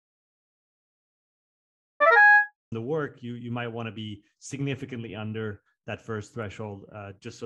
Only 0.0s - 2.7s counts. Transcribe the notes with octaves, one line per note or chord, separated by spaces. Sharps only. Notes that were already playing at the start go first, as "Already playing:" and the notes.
D5
E5
A#4
G#5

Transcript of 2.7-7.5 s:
the work, you you might want to be significantly under that first threshold, uh, just so